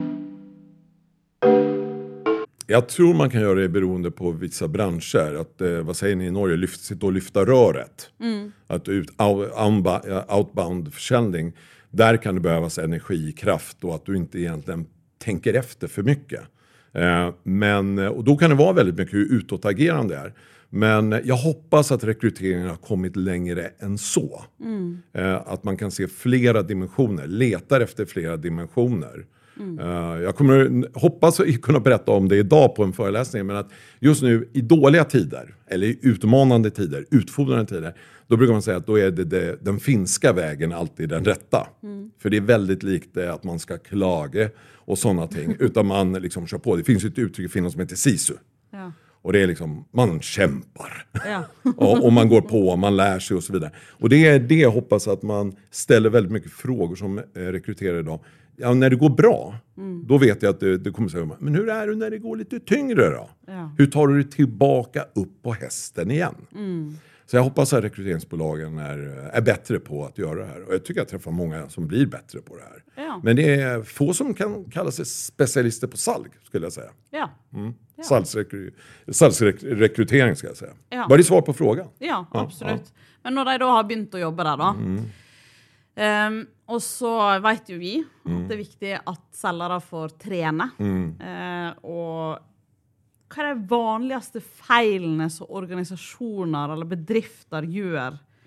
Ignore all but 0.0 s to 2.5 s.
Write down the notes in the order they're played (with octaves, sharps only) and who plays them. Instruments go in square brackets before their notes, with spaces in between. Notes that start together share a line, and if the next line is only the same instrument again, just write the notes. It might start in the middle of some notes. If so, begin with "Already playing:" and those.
Already playing: [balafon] E3 G3 B3 D4
D3 A3 D4 G4 B4
E4 A4